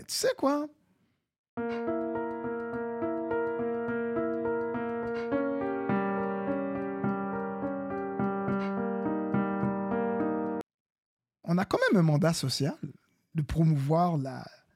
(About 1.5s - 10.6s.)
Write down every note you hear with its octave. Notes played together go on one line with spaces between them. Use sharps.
A#3
E4
A#4
A#3
A#3
E4
A#4
A#3
A#3
E4
A#4
A#3
A#4
C#4
G4
G3
A#4
C#4
G4
G3
A#4
C#4
G4
G3
G3
A#3
D#4
G3
G3
A#3
D#4